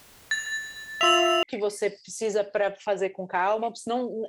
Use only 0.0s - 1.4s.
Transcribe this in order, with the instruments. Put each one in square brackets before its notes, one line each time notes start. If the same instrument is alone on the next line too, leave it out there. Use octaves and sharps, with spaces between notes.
[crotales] A6
[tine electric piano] F4 E5 [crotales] E6 F7